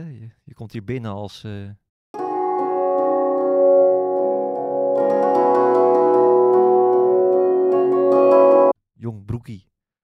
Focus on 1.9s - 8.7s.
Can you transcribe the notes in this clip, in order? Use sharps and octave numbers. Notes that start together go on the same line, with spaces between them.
D#3 F#4 G#4
F#3 C#4
D#3
F#3 C#4
C#3
E3 G#3
C#3
E3 G#3 A#4
G#4
F#4
B2 E4
F#4
G#3 B3 E4
D#4
B2 E4
G#3 B3 F#4
C#3 F#4
E3 A#3 C#4 D#5
C#3 C#5
C#5
E3 A#3 C#4 D#5
E4
D#3 E4